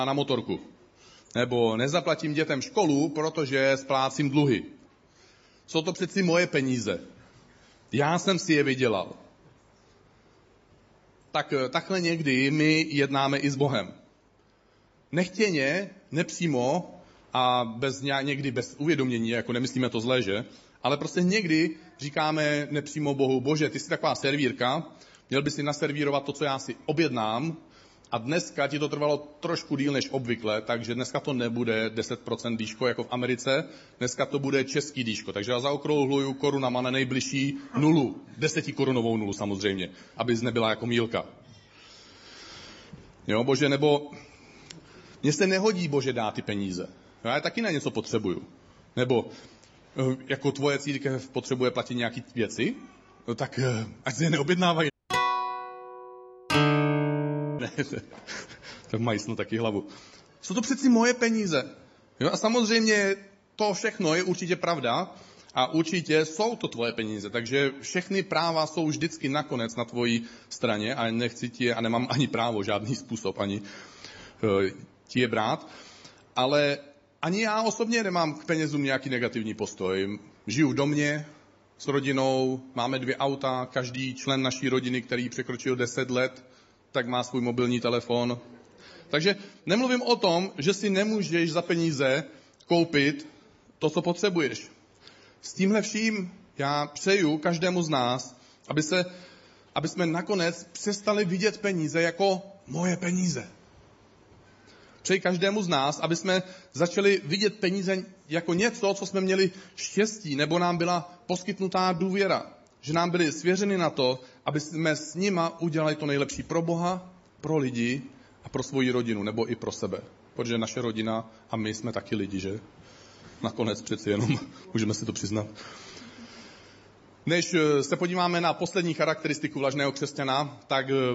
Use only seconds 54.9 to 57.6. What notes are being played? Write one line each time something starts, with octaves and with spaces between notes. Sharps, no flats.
F#4 B4
D3 D4 D#4